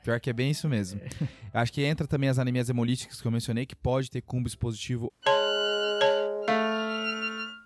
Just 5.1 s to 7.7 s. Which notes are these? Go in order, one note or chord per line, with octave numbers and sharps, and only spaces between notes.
G#3 C#5 A5 C6 F6 F#6
C#5 A5
A3 F5 F6 F7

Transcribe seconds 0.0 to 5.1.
Pior que é bem isso mesmo. É. Acho que entra também as anemias hemolíticas que eu mencionei, que pode ter cumbis positivo